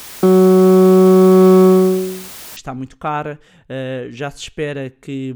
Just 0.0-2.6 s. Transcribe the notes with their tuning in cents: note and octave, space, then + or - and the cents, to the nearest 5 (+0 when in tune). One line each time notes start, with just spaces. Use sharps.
F#3 +15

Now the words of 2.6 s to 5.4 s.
está muito cara. Uh, já se espera que